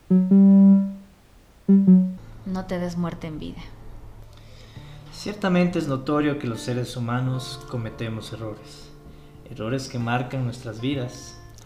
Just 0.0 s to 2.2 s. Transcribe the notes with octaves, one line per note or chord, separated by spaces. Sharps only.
F#3
G3
G3
F#3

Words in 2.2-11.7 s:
no te des muerte en vida. Ciertamente es notorio que los seres humanos cometemos errores, errores que marcan nuestras vidas,